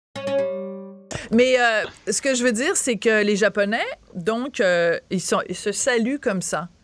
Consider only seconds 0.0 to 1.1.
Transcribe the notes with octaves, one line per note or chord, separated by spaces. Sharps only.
C#4
C#4
G3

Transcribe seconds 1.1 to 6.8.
Mais euh, ce que je veux dire, c'est que les Japonais, donc, euh, ils, sont, ils se saluent comme ça.